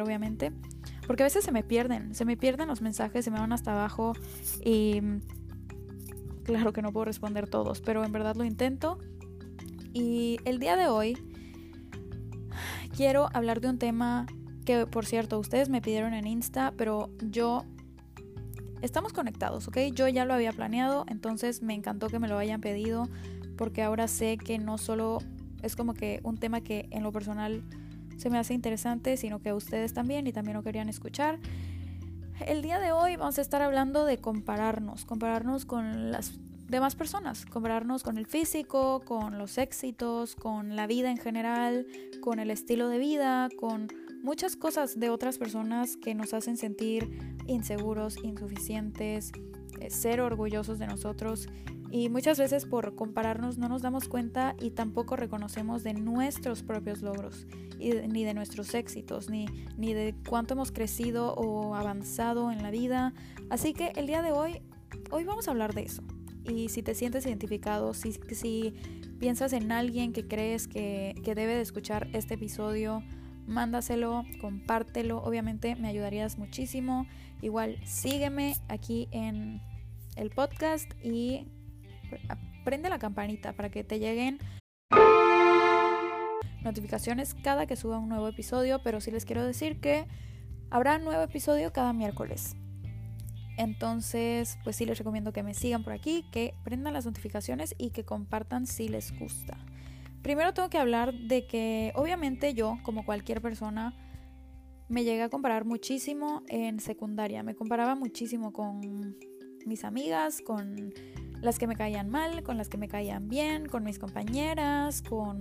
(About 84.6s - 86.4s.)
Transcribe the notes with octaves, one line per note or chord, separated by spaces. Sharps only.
F4 A4 D#6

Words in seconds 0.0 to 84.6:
obviamente. Porque a veces se me pierden, se me pierden los mensajes, se me van hasta abajo y claro que no puedo responder todos, pero en verdad lo intento. Y el día de hoy quiero hablar de un tema que por cierto ustedes me pidieron en Insta, pero yo estamos conectados, ¿ok? Yo ya lo había planeado, entonces me encantó que me lo hayan pedido porque ahora sé que no solo es como que un tema que en lo personal se me hace interesante, sino que ustedes también y también lo querían escuchar. El día de hoy vamos a estar hablando de compararnos, compararnos con las demás personas, compararnos con el físico, con los éxitos, con la vida en general, con el estilo de vida, con muchas cosas de otras personas que nos hacen sentir inseguros, insuficientes, eh, ser orgullosos de nosotros y muchas veces por compararnos no nos damos cuenta y tampoco reconocemos de nuestros propios logros, ni de nuestros éxitos, ni, ni de cuánto hemos crecido o avanzado en la vida. Así que el día de hoy, hoy vamos a hablar de eso. Y si te sientes identificado, si, si piensas en alguien que crees que, que debe de escuchar este episodio, mándaselo, compártelo, obviamente me ayudarías muchísimo. Igual sígueme aquí en el podcast y prende la campanita para que te lleguen